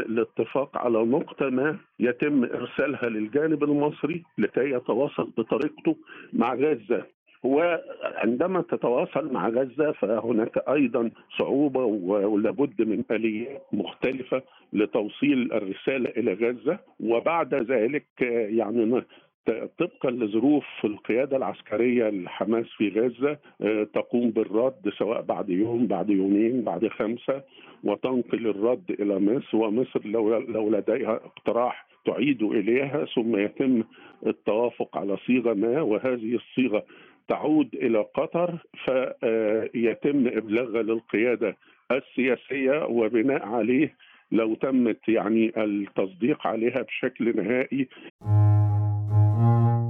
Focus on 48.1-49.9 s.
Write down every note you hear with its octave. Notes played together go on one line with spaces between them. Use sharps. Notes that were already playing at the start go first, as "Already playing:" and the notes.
G#2
G#2
A#2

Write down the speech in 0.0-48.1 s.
الاتفاق على نقطة ما يتم إرسالها للجانب المصري لكي يتواصل بطريقته مع غزة. وعندما تتواصل مع غزة فهناك أيضا صعوبة ولابد من اليات مختلفة لتوصيل الرسالة إلى غزة. وبعد ذلك يعني طبقا لظروف القيادة العسكرية لحماس في غزة تقوم بالرد سواء بعد يوم بعد يومين بعد خمسة وتنقل الرد إلى مصر. ومصر لو لو لديها اقتراح تعيد إليها ثم يتم التوافق على صيغة ما. وهذه الصيغة تعود إلى قطر فيتم ابلاغها للقيادة السياسية وبناء عليه لو تمت يعني التصديق عليها بشكل نهائي